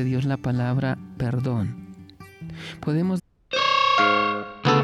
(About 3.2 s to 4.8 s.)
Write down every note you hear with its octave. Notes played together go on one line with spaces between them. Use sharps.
C5 C#5
G#2 F5
D2 C#3 B3 A4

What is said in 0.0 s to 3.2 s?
Dios la palabra perdón. Podemos